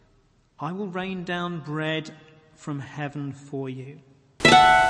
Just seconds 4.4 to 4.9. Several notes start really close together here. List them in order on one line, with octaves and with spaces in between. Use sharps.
E5 A5 F#5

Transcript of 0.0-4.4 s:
I will rain down bread from heaven for you.